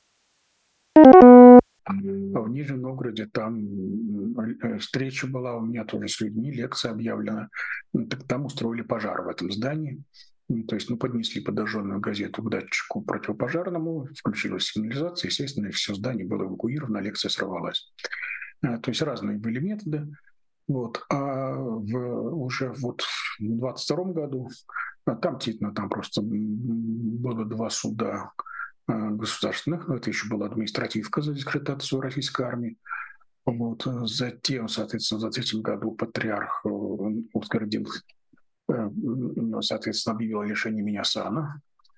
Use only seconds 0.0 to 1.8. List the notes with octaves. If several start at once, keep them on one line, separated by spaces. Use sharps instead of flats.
D#4
C4
F#4
B3